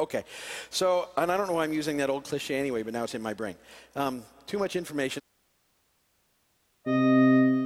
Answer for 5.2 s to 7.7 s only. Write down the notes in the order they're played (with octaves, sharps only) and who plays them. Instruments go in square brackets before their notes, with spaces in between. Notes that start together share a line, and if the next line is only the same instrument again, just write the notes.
[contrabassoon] C3 [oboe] D#5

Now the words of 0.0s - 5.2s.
Okay. So, and I don't know why I'm using that old cliche anyway, but now it's in my brain. Um, too much information.